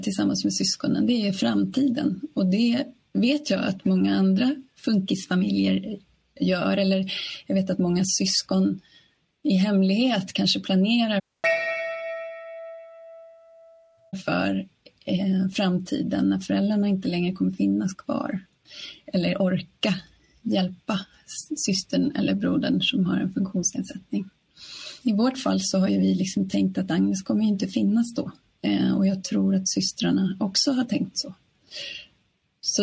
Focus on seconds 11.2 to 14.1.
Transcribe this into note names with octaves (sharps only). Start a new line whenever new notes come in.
E5 A#6 C#7 D7 E7